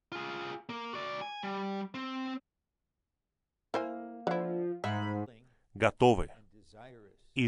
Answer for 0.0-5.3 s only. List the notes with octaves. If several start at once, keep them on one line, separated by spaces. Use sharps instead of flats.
F4 G#4
A#3
F#4 D5
G#5
G3
C4
A#3 E4 C5 G#5
D3 F3 E4
G#2 E5 B5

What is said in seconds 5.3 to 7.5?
готовы и